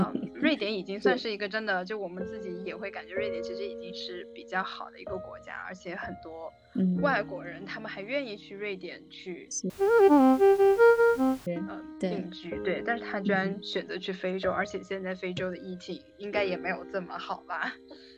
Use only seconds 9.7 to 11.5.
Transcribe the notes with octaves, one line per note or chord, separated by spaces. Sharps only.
G4
A#4
G4
D4
C4
G4
G4
A#4
A#4
C4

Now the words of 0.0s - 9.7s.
瑞典已经算是一个真的，就我们自己也会感觉瑞典其实已经是比较好的一个国家，而且很多外国人他们还愿意去瑞典去